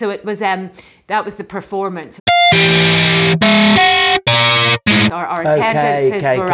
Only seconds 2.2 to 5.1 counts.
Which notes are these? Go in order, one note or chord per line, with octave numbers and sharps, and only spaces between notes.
F5
E3 G4
G#3 E5
G4 F#5
A#4 D5
A2 G#3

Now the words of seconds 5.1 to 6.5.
Our, our Okay, attendances okay, were okay.